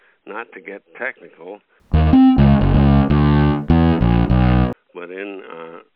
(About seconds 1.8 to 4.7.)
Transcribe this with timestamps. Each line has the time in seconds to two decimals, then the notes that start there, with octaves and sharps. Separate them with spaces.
1.93 D#2
2.13 C4
2.38 C#2
2.61 F#1
2.74 C#2
3.10 D2
3.70 E2
4.01 A#1
4.30 B1